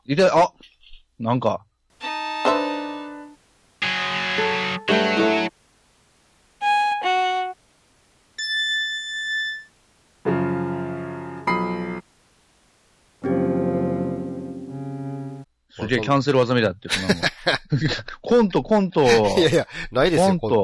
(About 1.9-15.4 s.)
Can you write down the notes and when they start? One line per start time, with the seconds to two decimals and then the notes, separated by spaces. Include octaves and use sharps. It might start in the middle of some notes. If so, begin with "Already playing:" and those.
2.00 D#4 A5
2.45 D3 D4 B4 C5 E5
3.83 F#3 G#4
4.38 A4
4.89 G2 F#3 A3 G5
5.17 A2 A3
6.63 G#5
7.03 F#4
8.38 A6
10.25 F#2 C#3 F3
11.47 B1 F3 B5 D#6 C7
13.24 F#1 F3 C4 C#4 G4
14.70 C#3